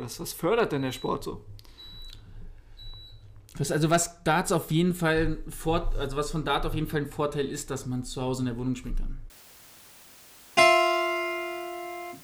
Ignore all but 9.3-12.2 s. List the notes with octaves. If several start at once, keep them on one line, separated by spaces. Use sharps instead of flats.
F4 E5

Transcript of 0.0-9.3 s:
Was, was fördert denn der Sport so? Was, also was Darts auf jeden Fall also was von Dart auf jeden Fall ein Vorteil ist, dass man zu Hause in der Wohnung spielen kann.